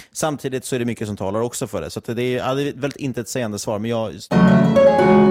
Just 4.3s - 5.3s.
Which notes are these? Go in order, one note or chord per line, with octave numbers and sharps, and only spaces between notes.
E2 C#3 F#3 A3 D#5
E5
E5
C#5
G#4
E2 C#3 G#3 F#4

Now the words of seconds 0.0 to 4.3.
Samtidigt så är det mycket som talar också för det. Så att det är ja, det är ett väldigt intetsägande svar, men jag